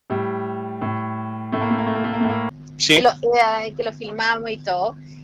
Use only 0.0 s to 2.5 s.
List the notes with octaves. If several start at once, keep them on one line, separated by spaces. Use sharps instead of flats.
A2 G3
A2
A2 A3
A#3
A3
A#3
A3
A#3
A3
A#3
A2 A3
A#3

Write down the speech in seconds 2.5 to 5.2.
Sí. Que lo, eh, que lo filmamos y todo.